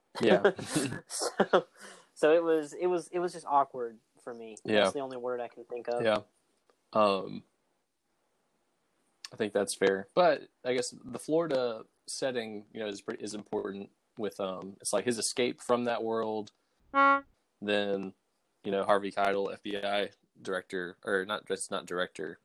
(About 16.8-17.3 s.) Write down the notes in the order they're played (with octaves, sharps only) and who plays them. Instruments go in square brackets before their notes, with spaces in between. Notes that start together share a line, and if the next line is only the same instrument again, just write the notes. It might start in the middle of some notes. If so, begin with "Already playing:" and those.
[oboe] C#4